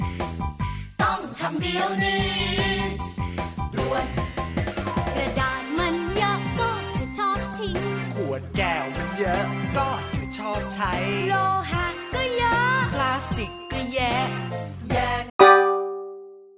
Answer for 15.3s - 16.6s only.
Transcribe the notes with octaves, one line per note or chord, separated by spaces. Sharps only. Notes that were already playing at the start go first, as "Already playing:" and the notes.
G4 D5 F#5 B5 D6 D#6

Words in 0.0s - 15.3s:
ต้องทำเดี๋ยวนี้ด่วนกระดาษมันเยอะก็จะชอบทิ้งขวดแก้วมันเยอะก็เธอชอบใช้โลหะก็เยอะ พลาสติกก็แย่แน่